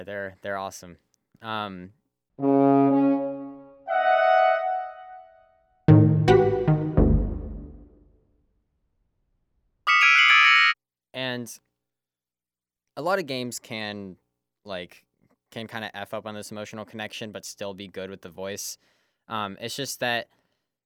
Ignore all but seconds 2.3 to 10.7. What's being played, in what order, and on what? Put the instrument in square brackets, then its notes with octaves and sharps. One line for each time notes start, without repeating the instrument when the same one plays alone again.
[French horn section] C#3
C#4
[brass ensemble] D#5 E5 F#5
[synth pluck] A2 D#3
G#1 F#4 G4 B4 F#5 B6
D#3
G1 D2
[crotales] D6 D#6 F6 B6 C#7 E7
E6 F6 G#6 D7 D#7 F7
F#6 C7 C#7 F#7
D#6 E6 G#6 A6 D7 F#7
E6 G#6 A#6 C#7 F#7
A#6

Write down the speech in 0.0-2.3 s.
They're they're awesome. Um,